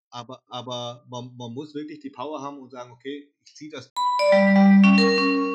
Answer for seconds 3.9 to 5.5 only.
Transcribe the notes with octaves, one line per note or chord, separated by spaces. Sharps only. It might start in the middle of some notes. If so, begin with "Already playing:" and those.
B5
D5
G3
G3
C#4
A#4
C#4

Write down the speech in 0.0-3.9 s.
Aber, aber man, man muss wirklich die Power haben und sagen, okay, ich ziehe das